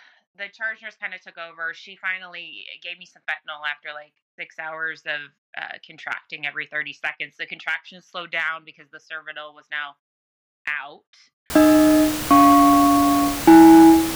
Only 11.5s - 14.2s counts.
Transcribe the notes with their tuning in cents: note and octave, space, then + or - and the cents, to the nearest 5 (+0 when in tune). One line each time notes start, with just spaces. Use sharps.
D#4 -35 D#5 +10
D4 -40 F5 +0 C#6 +0
E4 -20 G#5 +0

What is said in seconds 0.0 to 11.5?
the charge nurse kind of took over. She finally gave me some fentanyl after like six hours of uh, contracting every 30 seconds. The contractions slowed down because the cervidil was now out.